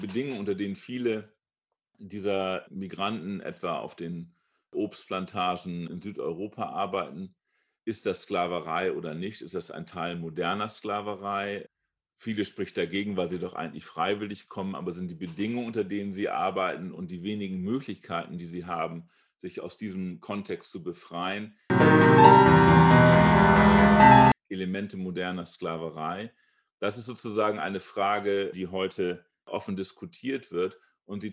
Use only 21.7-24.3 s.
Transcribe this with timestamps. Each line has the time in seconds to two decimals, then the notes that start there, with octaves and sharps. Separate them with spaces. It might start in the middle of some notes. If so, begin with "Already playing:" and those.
Already playing: A2 C3 F#3
21.80 D#3
22.01 C3
22.18 A5
22.24 G3 A#5
22.46 E2
22.68 E2
22.90 B2
23.12 C#2
23.34 G3
23.56 C#2
23.78 C#2
24.00 C3 A5
24.11 G#5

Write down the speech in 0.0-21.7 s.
Bedingungen, unter denen viele dieser Migranten etwa auf den Obstplantagen in Südeuropa arbeiten, ist das Sklaverei oder nicht? Ist das ein Teil moderner Sklaverei? Viele spricht dagegen, weil sie doch eigentlich freiwillig kommen, aber sind die Bedingungen, unter denen sie arbeiten und die wenigen Möglichkeiten, die sie haben, sich aus diesem Kontext zu befreien,